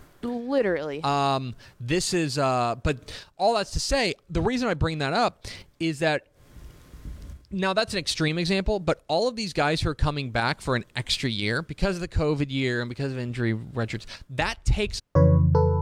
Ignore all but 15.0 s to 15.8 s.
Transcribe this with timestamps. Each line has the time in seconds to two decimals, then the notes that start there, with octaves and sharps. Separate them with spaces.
15.15 F2 C#3 E3 B4 C#5
15.55 A4 B4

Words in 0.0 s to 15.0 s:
Literally. Um, this is, uh, but all that's to say, the reason I bring that up is that now that's an extreme example, but all of these guys who are coming back for an extra year because of the COVID year and because of injury retros, that takes